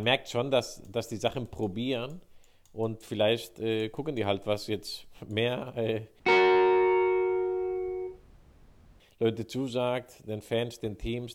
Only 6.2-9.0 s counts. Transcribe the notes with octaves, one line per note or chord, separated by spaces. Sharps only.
F#4 A#4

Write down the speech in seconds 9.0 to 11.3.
Leute zusagt, den Fans, den Teams,